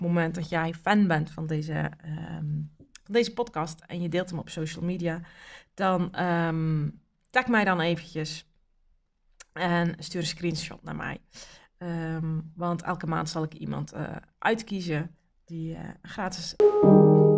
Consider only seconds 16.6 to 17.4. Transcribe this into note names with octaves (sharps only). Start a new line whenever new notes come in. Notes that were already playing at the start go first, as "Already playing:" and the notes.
Already playing: G#4
D#3 G3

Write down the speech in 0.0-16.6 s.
moment dat jij fan bent van deze, um, van deze podcast en je deelt hem op social media, dan um, tag mij dan eventjes en stuur een screenshot naar mij. Want elke maand zal ik iemand uh, uitkiezen die een gratis